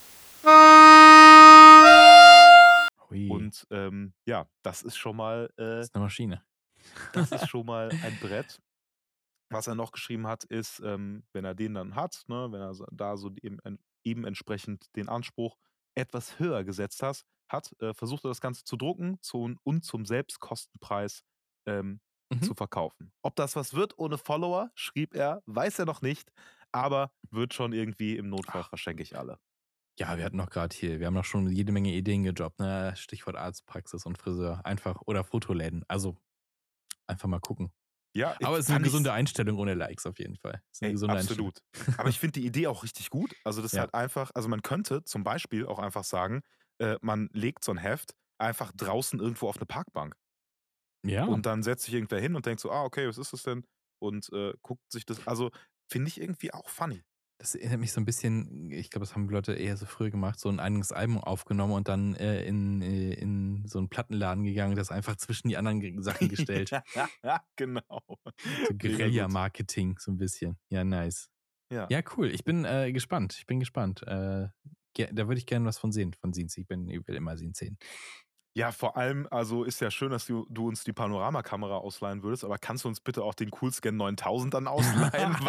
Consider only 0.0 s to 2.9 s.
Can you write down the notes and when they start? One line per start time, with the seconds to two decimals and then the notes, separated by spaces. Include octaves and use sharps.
0.46 D#4
1.85 F5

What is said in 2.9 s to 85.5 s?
Ui. Und ähm, ja, das ist schon mal. Äh, das ist eine Maschine. Das ist schon mal ein Brett. Was er noch geschrieben hat, ist, ähm, wenn er den dann hat, ne, wenn er da so eben, eben entsprechend den Anspruch etwas höher gesetzt hat, hat äh, versucht er das Ganze zu drucken zu, und zum Selbstkostenpreis ähm, mhm. zu verkaufen. Ob das was wird ohne Follower, schrieb er, weiß er noch nicht, aber wird schon irgendwie im Notfall Ach. verschenke ich alle. Ja, wir hatten noch gerade hier, wir haben noch schon jede Menge Ideen gedroppt, ne? Stichwort Arztpraxis und Friseur. Einfach oder Fotoläden. Also einfach mal gucken. Ja, aber es ist eine gesunde Einstellung ohne Likes auf jeden Fall. Ey, absolut. aber ich finde die Idee auch richtig gut. Also das ja. ist halt einfach, also man könnte zum Beispiel auch einfach sagen, äh, man legt so ein Heft einfach draußen irgendwo auf eine Parkbank. Ja. Und dann setzt sich irgendwer hin und denkt so, ah, okay, was ist das denn? Und äh, guckt sich das, also finde ich irgendwie auch funny. Das erinnert mich so ein bisschen, ich glaube, das haben Leute eher so früher gemacht, so ein eigenes Album aufgenommen und dann äh, in, äh, in so einen Plattenladen gegangen, das einfach zwischen die anderen Sachen gestellt. ja, genau. So Guerilla-Marketing, so ein bisschen. Ja, nice. Ja, ja cool. Ich bin äh, gespannt. Ich bin gespannt. Äh, da würde ich gerne was von sehen, von Sins. Ich, bin, ich will immer Sins sehen. Ja, vor allem, also ist ja schön, dass du, du uns die Panoramakamera ausleihen würdest, aber kannst du uns bitte auch den Coolscan 9000 dann ausleihen?